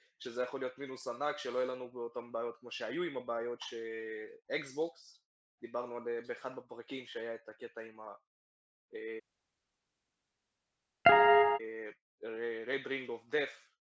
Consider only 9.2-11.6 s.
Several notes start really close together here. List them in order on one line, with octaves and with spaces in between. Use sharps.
F5 G#4 A#5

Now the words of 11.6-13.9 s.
Red Ring of Death,